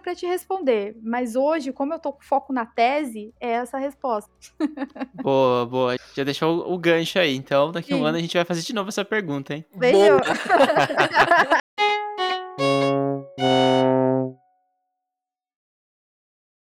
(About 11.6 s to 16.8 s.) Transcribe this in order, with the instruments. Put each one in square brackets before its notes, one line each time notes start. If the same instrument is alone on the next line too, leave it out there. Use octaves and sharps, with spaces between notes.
[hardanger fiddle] G#4
F#4
[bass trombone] C#3 [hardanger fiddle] C#5
[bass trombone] C3 [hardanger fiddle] F#5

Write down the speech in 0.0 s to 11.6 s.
para te responder. Mas hoje, como eu tô com foco na tese, é essa a resposta. boa, boa. Já deixou o, gancho aí. Então, daqui a um ano a gente vai fazer de novo essa pergunta, hein? Beijo.